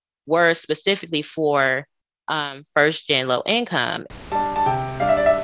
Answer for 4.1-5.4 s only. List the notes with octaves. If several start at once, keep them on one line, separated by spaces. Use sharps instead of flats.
G3 D4 A5
A5
C3 G5
G3 D4 F5
E5
D5
E5